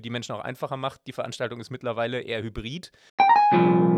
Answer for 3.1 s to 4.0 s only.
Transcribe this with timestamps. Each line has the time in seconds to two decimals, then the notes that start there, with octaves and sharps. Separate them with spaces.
3.20 G5
3.29 A#5
3.36 G#5
3.52 C2 A#2 F3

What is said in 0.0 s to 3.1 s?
die Menschen auch einfacher macht, die Veranstaltung ist mittlerweile eher hybrid